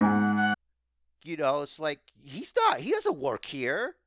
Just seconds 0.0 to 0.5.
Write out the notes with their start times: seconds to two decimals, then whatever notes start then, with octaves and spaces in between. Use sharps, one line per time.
0.01 G#2 G#5
0.06 F#5
0.35 F#5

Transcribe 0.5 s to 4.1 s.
you know, it's like he's not he doesn't work here.